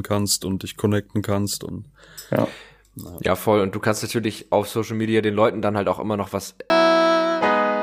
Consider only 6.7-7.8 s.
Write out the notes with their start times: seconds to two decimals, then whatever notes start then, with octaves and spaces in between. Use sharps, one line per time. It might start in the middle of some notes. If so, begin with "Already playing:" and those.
Already playing: F#3 B3 E4 F#4
7.41 G#3 B3 D#4 G#4 B4